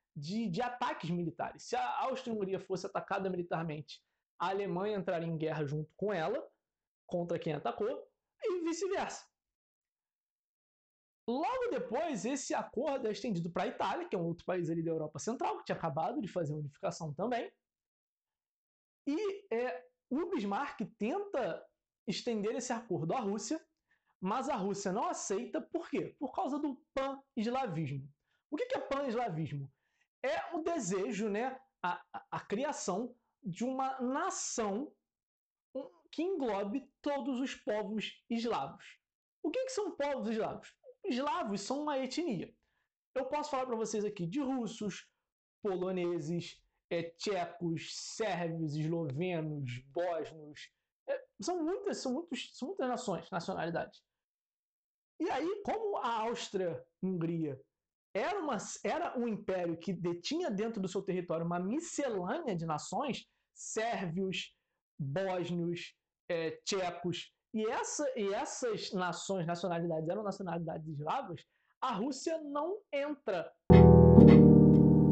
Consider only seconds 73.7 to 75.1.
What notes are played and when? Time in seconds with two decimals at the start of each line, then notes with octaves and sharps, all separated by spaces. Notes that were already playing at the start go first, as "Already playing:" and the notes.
Already playing: E2 B2 G3
74.16 D#3 G3 A#3 D4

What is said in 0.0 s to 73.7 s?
de, de ataques militares. Se a Áustria-Hungria fosse atacada militarmente, a Alemanha entraria em guerra junto com ela, contra quem atacou, e vice-versa. Logo depois, esse acordo é estendido para a Itália, que é um outro país ali da Europa Central, que tinha acabado de fazer a unificação também. E é, o Bismarck tenta estender esse acordo à Rússia, mas a Rússia não aceita, por quê? Por causa do pan-eslavismo. O que é pan-eslavismo? É o desejo, né, a, a, criação de uma nação que englobe todos os povos eslavos. O que, que são povos eslavos? Eslavos são uma etnia. Eu posso falar para vocês aqui de russos, poloneses, é, tchecos, sérvios, eslovenos, bósnios. É, são muitas, são, muitos, são muitas nações, nacionalidades. E aí, como a Áustria-Hungria era, uma, era um império que detinha dentro do seu território uma miscelânea de nações, sérvios, bósnios, é, tchecos, e, essa, e essas nações, nacionalidades eram nacionalidades eslavas, a Rússia não entra